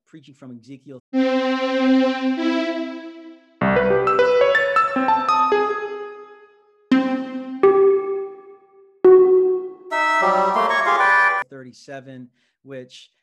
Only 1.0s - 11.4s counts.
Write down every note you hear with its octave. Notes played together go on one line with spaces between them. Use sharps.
C4
E4
C2
B4
G4
E6
B4
C#5
A6
E6
C4
A5
D#6
G#4
C4
G4
F#4
D#4 E5 E6
F#3 G3 G4
A3 A#3 C6
C#5 A#5 C#6
F4 G4 G#4 F5
B4 D5 G5